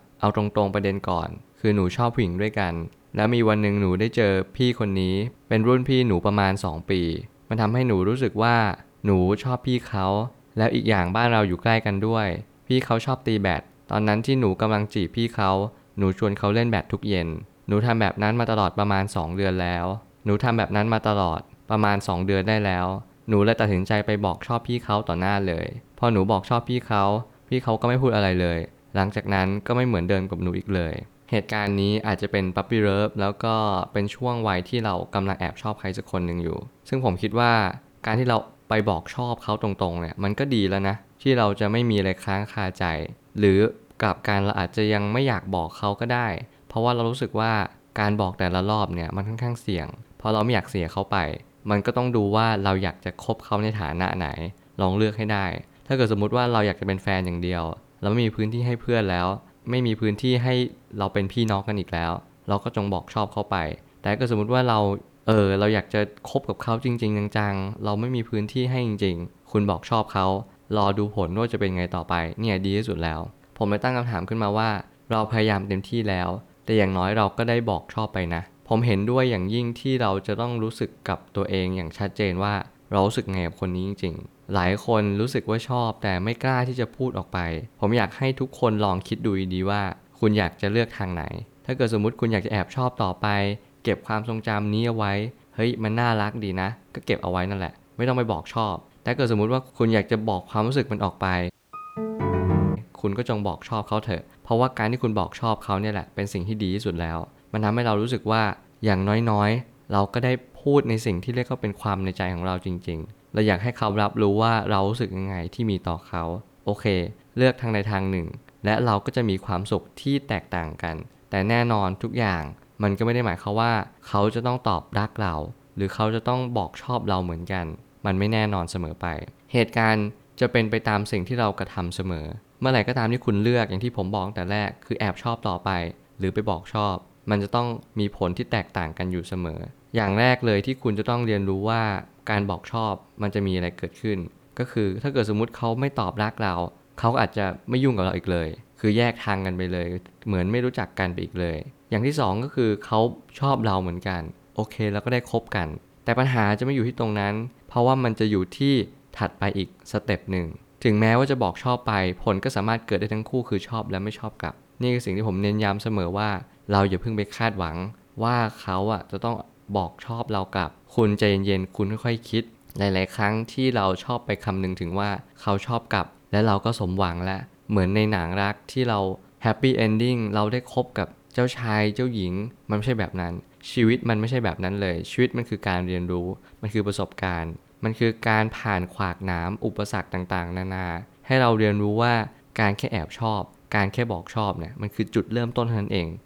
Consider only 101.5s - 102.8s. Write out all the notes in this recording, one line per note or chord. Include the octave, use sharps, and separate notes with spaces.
D#6
A3
G1 C#4 D4 F#4 B5 D7
F#2 F#4 G4 F#6 A#6 D#7
D#2 G3 A#3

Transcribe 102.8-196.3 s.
คุณก็จงบอกชอบเขาเถอะ เพราะว่าการที่คุณบอกชอบเขาเนี่ยแหละเป็นสิ่งที่ดีที่สุดแล้วมันทำให้เรารู้สึกว่าอย่างน้อยๆ เราก็ได้พูดในสิ่งที่เรียกว่าเป็นความในใจของเราจริง ๆ เราอยากให้เขารับรู้ว่าเรารู้สึกยังไงที่มีต่อเขาโอเคเลือกทางใดทางหนึ่งและเราก็จะมีความสุขที่แตกต่างกันแต่แน่นอนทุกอย่างมันก็ไม่ได้หมายความว่าเขาจะต้องตอบรักเราหรือเขาจะต้องบอกชอบเราเหมือนกันมันไม่แน่นอนเสมอไปเหตุการณ์จะเป็นไปตามสิ่งที่เรากระทำเสมอเมื่อไหร่ก็ตามที่คุณเลือกอย่างที่ผมบอกแต่แรก คือแอบชอบต่อไปหรือไปบอกชอบมันจะต้องมีผลที่แตกต่างกันอยู่เสมออย่างแรกเลยที่คุณจะต้องเรียนรู้ว่าการบอกชอบมันจะมีอะไรเกิดขึ้นก็คือถ้าเกิดสมมุติเขาไม่ตอบรักเราเขาอาจจะไม่ยุ่งกับเราอีกเลยคือแยกทางกันไปเลยเหมือนไม่รู้จักกันไปอีกเลยอย่างที่สองก็คือเขาชอบเราเหมือนกันโอเคแล้วก็ได้คบกันแต่ปัญหาจะไม่อยู่ที่ตรงนั้นเพราะว่ามันจะอยู่ที่ถัดไปอีกสเต็ปหนึ่งถึงแม้ว่าจะบอกชอบไปผลก็สามารถเกิดได้ทั้งคู่คือชอบและไม่ชอบกลับ นี่คือสิ่งที่ผมเน้นย้ำเสมอว่าเราอย่าเพิ่งไปคาดหวังว่าเขาอะจะต้องบอกชอบเรากลับ คุณใจเย็นๆคุณค่อยๆคิดหลาย ๆ ครั้งที่เราชอบไปคำนึงถึงว่าเขาชอบกลับ และเราก็สมหวังแล้วเหมือนในหนังรักที่เรา happy ending เราได้คบกับ เจ้าชายเจ้าหญิง มันไม่ใช่แบบนั้นชีวิตมันไม่ใช่แบบนั้นเลย ชีวิตมันคือการเรียนรู้มันคือประสบการณ์มันคือการผ่านขวากหนามอุปสรรคต่างๆ นานาให้เราเรียนรู้ว่าการแค่แอบชอบการแค่บอกชอบเนี่ยมันคือจุดเริ่มต้นเท่านั้นเอง